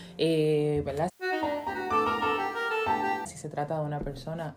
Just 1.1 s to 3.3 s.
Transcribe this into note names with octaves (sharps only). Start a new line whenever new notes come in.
F#4
D#4
D4 A#5
G4 A#5
F#4
A4 D6
A#4 A#5
A4 A#5
G4
A#4
A4
G4 A5
G4